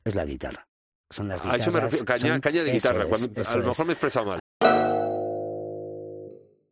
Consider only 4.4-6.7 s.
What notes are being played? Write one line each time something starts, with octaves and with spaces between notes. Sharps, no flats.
G#1 A#3 E5 F#5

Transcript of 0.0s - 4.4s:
es la guitarra. Son las guitarras. A eso me refiero, caña, de guitarra, cuando, a lo mejor me he expresado mal.